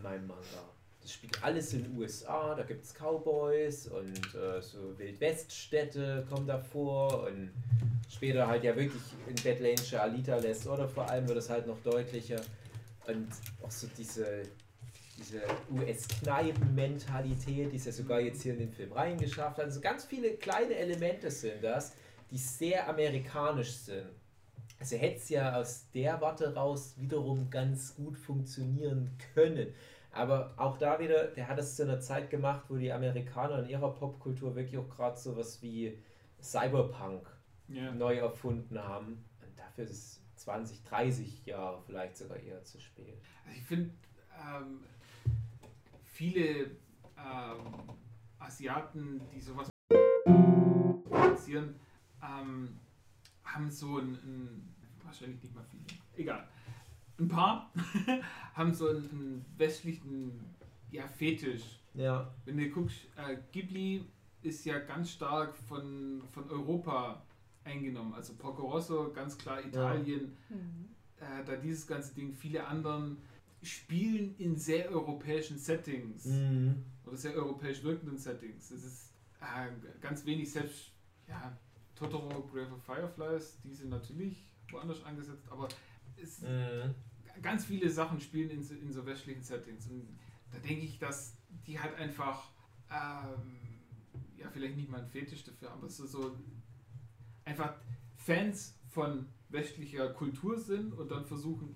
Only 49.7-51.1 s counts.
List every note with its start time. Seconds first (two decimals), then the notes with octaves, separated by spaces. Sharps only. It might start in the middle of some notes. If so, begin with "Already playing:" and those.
49.91 A#4 C5
50.26 C3 F3 F#3 F4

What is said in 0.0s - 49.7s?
meinem Manga. Das spielt alles in den USA, da gibt es Cowboys und äh, so Wildweststädte kommen davor und später halt ja wirklich in Angel Alita lässt oder vor allem wird es halt noch deutlicher und auch so diese, diese US-Kneipen-Mentalität, die es ja sogar jetzt hier in den Film reingeschafft hat. Also ganz viele kleine Elemente sind das, die sehr amerikanisch sind. Also hätte es ja aus der Warte raus wiederum ganz gut funktionieren können. Aber auch da wieder, der hat es zu einer Zeit gemacht, wo die Amerikaner in ihrer Popkultur wirklich auch gerade sowas wie Cyberpunk Ja. neu erfunden haben. Und dafür ist es 20, 30 Jahre vielleicht sogar eher zu spät. Also ich finde, ähm, viele ähm, Asiaten, die sowas